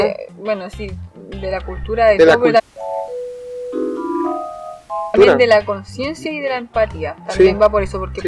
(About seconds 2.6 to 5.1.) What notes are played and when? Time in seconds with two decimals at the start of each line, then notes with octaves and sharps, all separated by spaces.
2.76 C#5 E5 F#5 A5
3.08 B4
3.72 C4 D#4 E4 F#4 G#4 B4
3.95 D4 E4 F4 B5 D6
4.24 D#5 F5 F#5 D#6
4.90 E5 G#5 C6